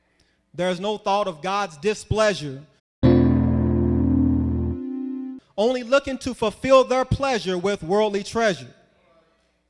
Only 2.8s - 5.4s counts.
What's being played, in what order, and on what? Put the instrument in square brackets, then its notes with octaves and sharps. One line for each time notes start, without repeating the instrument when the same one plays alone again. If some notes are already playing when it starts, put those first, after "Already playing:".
[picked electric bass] E2 B2 A3 [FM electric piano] C4 D4 F4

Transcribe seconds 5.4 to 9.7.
only looking to fulfill their pleasure with worldly treasure.